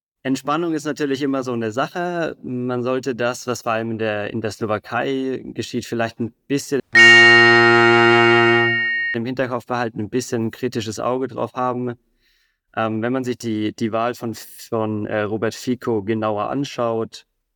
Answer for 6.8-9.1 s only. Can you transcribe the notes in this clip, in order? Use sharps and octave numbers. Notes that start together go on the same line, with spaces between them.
A#2 A#6 C#7 F7